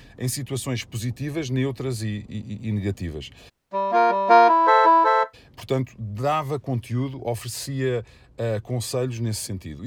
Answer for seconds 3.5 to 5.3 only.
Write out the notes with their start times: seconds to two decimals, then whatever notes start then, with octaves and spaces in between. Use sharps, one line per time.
3.73 G3
3.91 A#3 F4 A#4
4.10 G3
4.29 A#3 F4 A#4
4.48 E4
4.67 A4 C5 E5
4.85 E4
5.04 A4 C5 E5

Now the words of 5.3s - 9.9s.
Portanto, dava conteúdo, oferecia uh, conselhos nesse sentido.